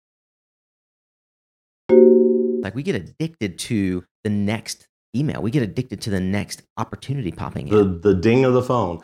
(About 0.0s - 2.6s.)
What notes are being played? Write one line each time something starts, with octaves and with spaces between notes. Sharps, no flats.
A#3 D#4 F#4 G4 C5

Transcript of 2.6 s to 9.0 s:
Like we get addicted to the next email. We get addicted to the next opportunity popping in. the the ding of the phone.